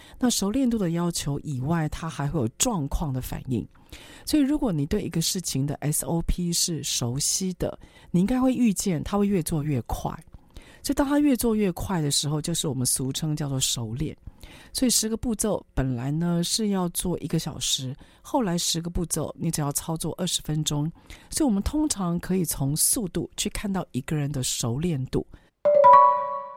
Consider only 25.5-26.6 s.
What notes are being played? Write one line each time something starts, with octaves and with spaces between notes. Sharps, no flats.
D5
C#5
B5
C#6